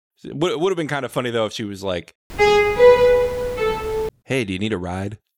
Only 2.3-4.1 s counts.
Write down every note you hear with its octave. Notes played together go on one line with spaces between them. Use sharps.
G#4
B4
A4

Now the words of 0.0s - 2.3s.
would, it would have been kind of funny though if she was like,